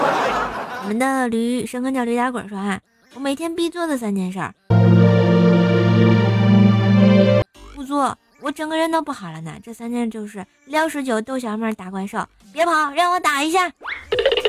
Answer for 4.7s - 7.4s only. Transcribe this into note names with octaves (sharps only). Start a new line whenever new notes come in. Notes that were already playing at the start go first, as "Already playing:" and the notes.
Already playing: A2 F3 A#4
D5
A2 G3
C5